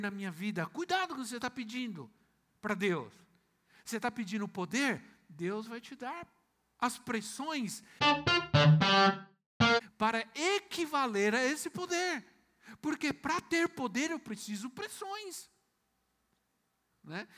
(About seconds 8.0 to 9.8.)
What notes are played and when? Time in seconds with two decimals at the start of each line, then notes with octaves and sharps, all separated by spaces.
8.01 D4
8.28 F4
8.55 D3
8.81 G3
9.61 A#3